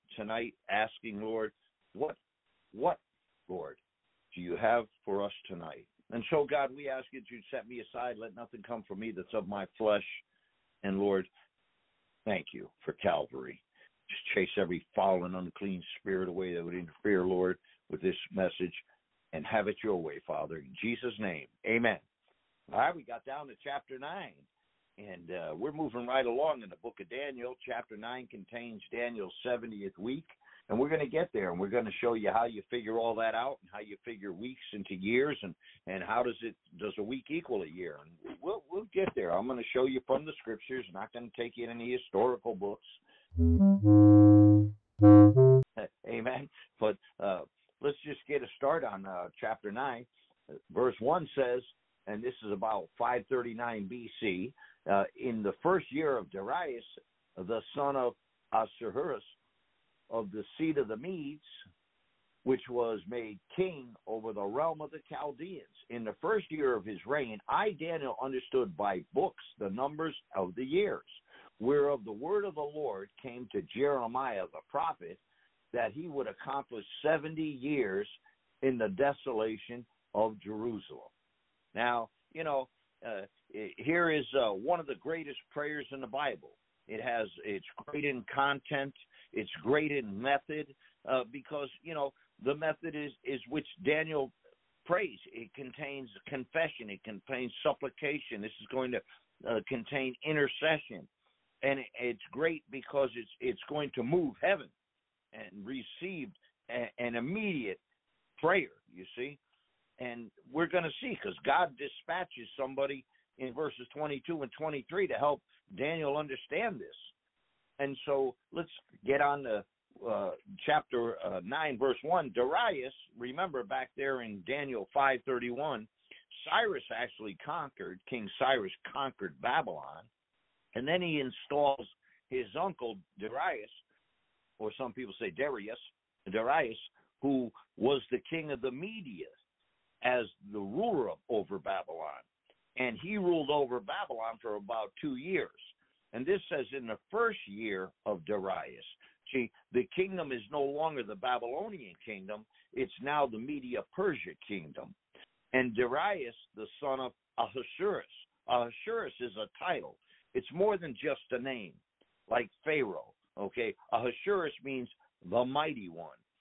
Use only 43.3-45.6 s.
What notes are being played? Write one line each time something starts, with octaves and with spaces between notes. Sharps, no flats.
E2
G3
G#2
G#2
C3